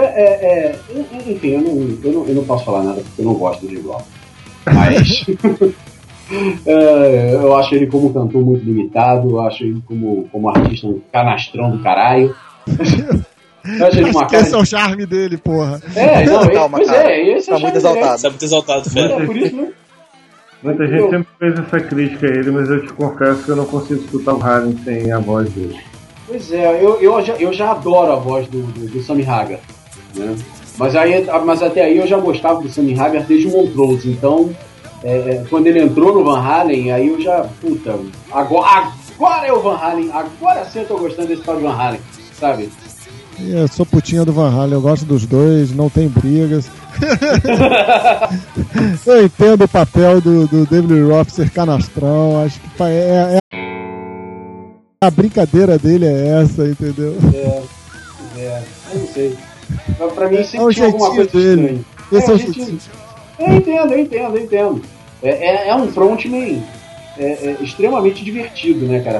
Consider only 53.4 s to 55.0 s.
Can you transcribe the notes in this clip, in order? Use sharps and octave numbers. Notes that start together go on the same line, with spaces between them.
F#2 A2